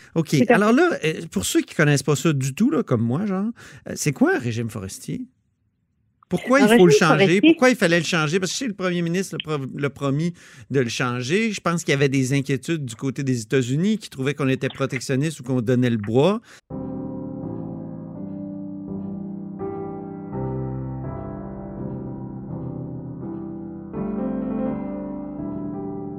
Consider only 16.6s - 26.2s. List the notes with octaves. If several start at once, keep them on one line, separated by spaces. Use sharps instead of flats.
E1 D2 D3 G3 C4
A1 A2 G3
A1 G2 G3 D4
A1 G2 E3 G3
A1 G2 E3 G3 G4
C2 C3 E3
G1 G2 E3 G3 E4
D4
E1 D2 C3 E3 G3
E1 E2 C3 D4
E2 E3 G3
G1 G2 D3 G3 A3
C4
C4
A3
C4
D2 D3 G3 D4
E1 D2 D3 G3 E4
G4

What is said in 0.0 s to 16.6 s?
OK. Alors là, pour ceux qui connaissent pas ça du tout, là, comme moi, genre, c'est quoi un régime forestier? Pourquoi il faut le changer? Pourquoi il fallait le changer? Parce que je sais que le premier ministre l'a pro- l'a promis de le changer. Je pense qu'il y avait des inquiétudes du côté des États-Unis qui trouvaient qu'on était protectionniste ou qu'on donnait le bois.